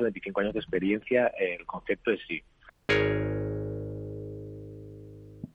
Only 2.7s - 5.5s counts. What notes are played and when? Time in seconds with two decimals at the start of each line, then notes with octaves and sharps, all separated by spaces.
2.89 G#1 G#4 A#4 C#5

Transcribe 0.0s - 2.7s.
de 25 años de experiencia el concepto en sí.